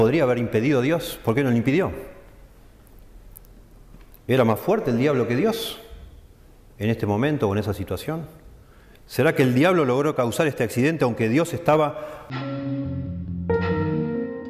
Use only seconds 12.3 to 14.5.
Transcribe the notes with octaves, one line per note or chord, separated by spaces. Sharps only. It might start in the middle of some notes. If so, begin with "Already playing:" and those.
Already playing: C3
C#4
C3
F2
F2
F2
F#2 A#4
D#3
A#3
C4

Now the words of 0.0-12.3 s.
podría haber impedido Dios? ¿Por qué no lo impidió? ¿Era más fuerte el diablo que Dios en este momento o en esa situación? ¿Será que el diablo logró causar este accidente aunque Dios estaba